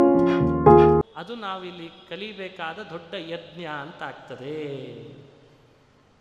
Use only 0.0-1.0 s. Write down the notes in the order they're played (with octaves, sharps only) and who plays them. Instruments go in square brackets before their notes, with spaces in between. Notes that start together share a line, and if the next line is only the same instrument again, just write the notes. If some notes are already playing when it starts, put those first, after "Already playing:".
Already playing: [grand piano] C#4 F4
F3
D#2
D#2 F4 G#4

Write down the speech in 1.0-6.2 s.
ಅದು ನಾವಿಲ್ಲಿ ಕಲಿಬೇಕಾದ ದೊಡ್ಡ ಯಜ್ಞ ಅಂತ ಆಗ್ತದೆ.